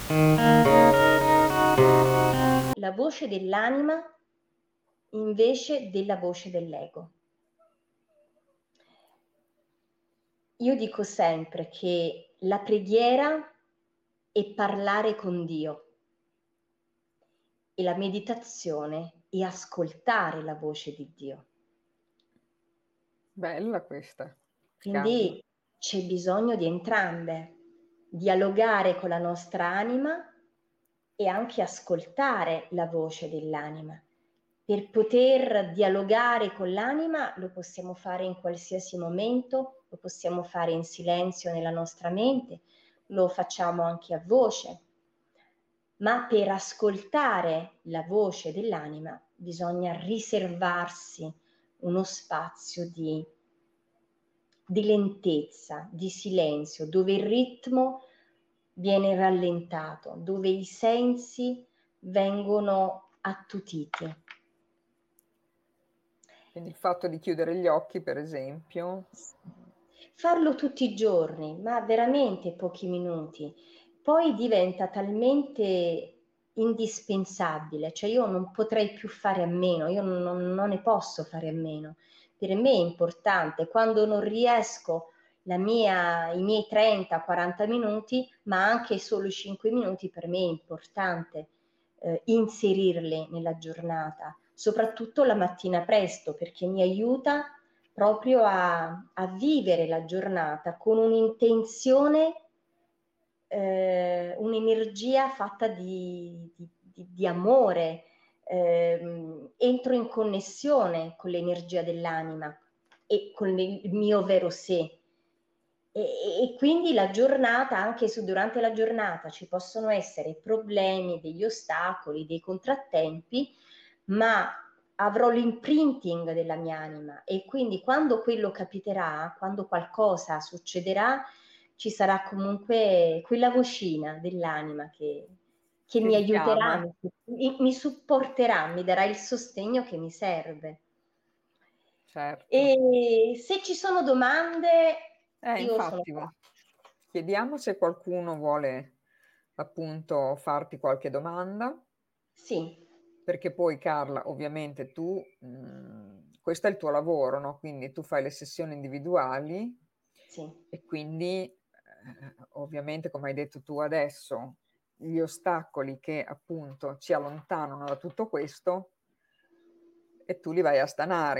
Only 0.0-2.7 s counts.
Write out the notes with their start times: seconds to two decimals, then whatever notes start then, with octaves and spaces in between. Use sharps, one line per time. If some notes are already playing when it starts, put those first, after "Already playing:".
0.10 D#3
0.38 A#3
0.65 C#3 D#4
0.94 A#4
1.21 D#4
1.50 F#4
1.78 C3 D#4
2.05 F#4
2.33 C4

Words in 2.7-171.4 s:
la voce dell'anima invece della voce dell'ego. Io dico sempre che la preghiera è parlare con Dio e la meditazione è ascoltare la voce di Dio. Bella questa. Quindi c'è bisogno di entrambe, dialogare con la nostra anima e anche ascoltare la voce dell'anima. Per poter dialogare con l'anima lo possiamo fare in qualsiasi momento lo possiamo fare in silenzio nella nostra mente, lo facciamo anche a voce. ma per ascoltare la voce dell'anima bisogna riservarsi uno spazio di, di lentezza, di silenzio, dove il ritmo viene rallentato, dove i sensi vengono attutiti. Quindi il fatto di chiudere gli occhi, per esempio. Farlo tutti i giorni, ma veramente pochi minuti. Poi diventa talmente indispensabile, cioè io non potrei più fare a meno, io non, non ne posso fare a meno. Per me è importante, quando non riesco mia, i miei 30-40 minuti, ma anche solo 5 minuti per me è importante eh, inserirle nella giornata, soprattutto la mattina presto, perché mi aiuta proprio a, a vivere la giornata con un'intenzione, eh, un'energia fatta di, di, di, di amore, eh, entro in connessione con l'energia dell'anima e con il mio vero sé. E, e, quindi la giornata, anche se durante la giornata ci possono essere problemi, degli ostacoli, dei contrattempi, ma avrò l'imprinting della mia anima e quindi quando quello capiterà, quando qualcosa succederà, ci sarà comunque quella vocina dell'anima che, che mi aiuterà, mi, mi, supporterà, mi darà il sostegno che mi serve. Certo. E se ci sono domande, eh, infatti, chiediamo se qualcuno vuole appunto farti qualche domanda. Sì. Perché poi Carla, ovviamente tu, mh, mm, questo è il tuo lavoro, no? Quindi tu fai le sessioni individuali sì. e quindi eh, ovviamente, come hai detto tu adesso, gli ostacoli che appunto ci allontanano da tutto questo e tu li vai a stanare